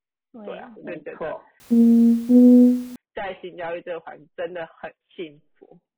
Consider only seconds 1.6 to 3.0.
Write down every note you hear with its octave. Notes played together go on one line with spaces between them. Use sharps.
A#3
B3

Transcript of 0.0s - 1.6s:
们？对啊，我觉得错，